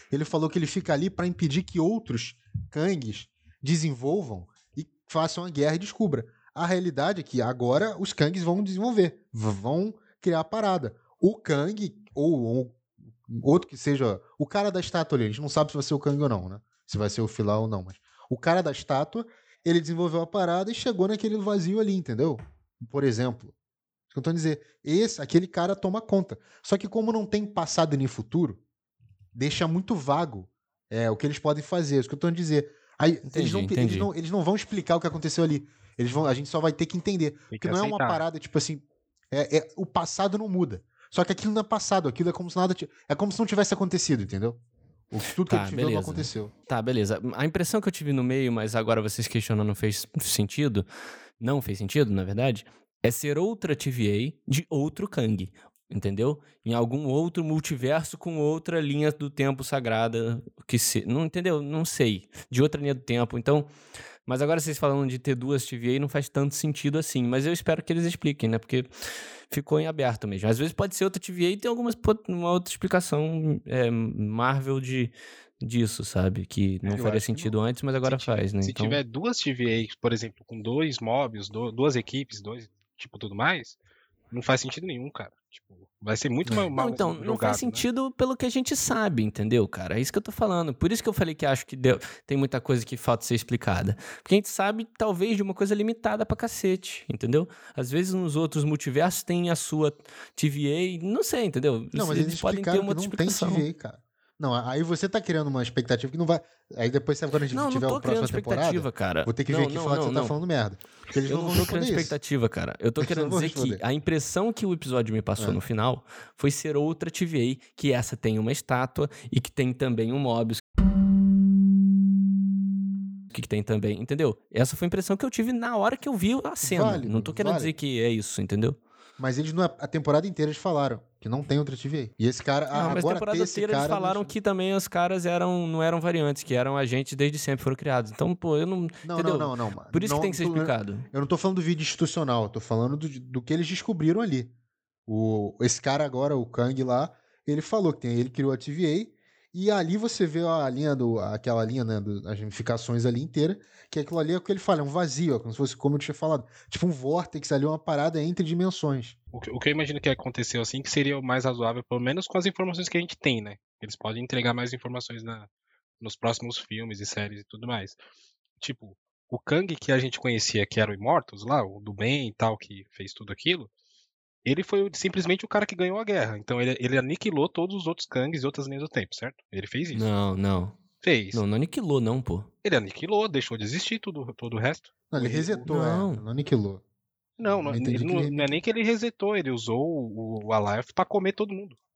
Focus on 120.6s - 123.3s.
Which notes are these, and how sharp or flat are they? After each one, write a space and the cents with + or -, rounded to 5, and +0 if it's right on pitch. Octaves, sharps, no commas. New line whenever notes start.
G3 -15